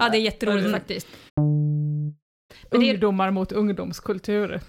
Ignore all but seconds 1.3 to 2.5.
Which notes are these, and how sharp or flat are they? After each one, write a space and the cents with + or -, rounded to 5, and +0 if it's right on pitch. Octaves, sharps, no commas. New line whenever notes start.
D3 +25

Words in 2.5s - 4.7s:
Men det, är, Ungdomar mot ungdomskultur.